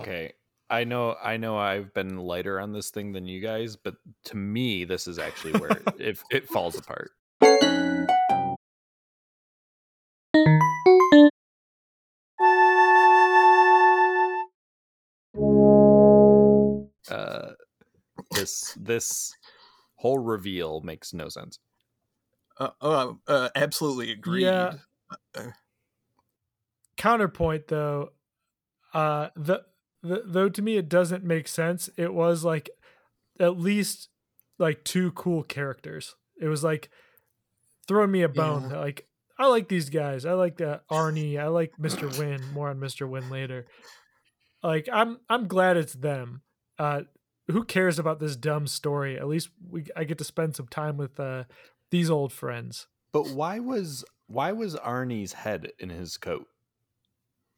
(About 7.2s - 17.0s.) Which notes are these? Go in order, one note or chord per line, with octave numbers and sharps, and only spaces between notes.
C#4 A4 B4 C#5 F#5 C7
F2 C#4 D#4 F#6 B6
F#5
C2 F#2 G5
D#4
D#3
B5
F#4
C6
D4
F#4 A5
C#2 G#3